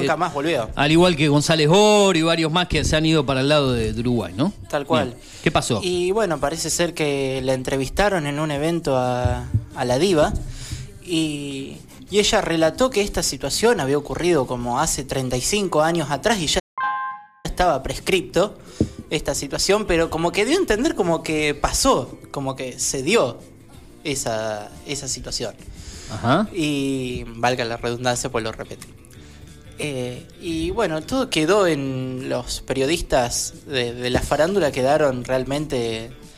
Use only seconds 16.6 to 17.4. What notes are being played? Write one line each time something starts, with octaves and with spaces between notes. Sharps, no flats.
G#5 C6 G6